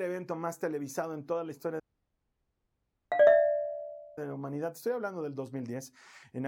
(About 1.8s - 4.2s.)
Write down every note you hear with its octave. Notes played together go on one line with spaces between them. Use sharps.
F5
D5
E5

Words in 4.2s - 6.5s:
de la humanidad. Estoy hablando del 2010. En